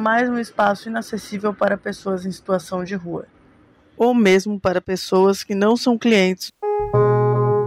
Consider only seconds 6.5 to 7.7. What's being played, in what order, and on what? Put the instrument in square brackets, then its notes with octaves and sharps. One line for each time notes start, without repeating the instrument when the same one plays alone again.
[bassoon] G#4
[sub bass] D1
[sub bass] B2 [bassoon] G#3
[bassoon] G#3